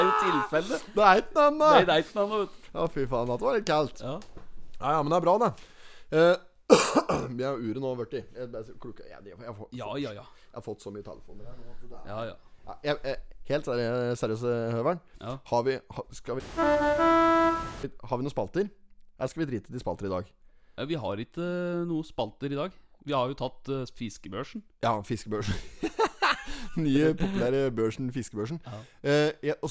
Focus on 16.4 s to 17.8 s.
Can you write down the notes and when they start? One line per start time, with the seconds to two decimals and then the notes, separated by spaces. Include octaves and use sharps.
16.58 E4
16.62 D4
16.80 D4
16.98 E4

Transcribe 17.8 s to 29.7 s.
vi, har vi noen spalter? Eller skal vi drite i de spalter i dag? Vi har ikke noen spalter i dag. Vi har jo tatt uh, fiskebørsen. Ja, fiskebørsen. Nye, populære børsen, fiskebørsen. Ja. Eh, og